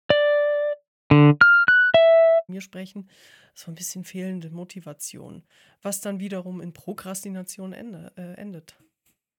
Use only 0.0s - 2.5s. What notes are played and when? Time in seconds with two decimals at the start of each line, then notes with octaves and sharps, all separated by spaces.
0.10 D5
1.11 D3
1.41 F6
1.68 F#6
1.94 E5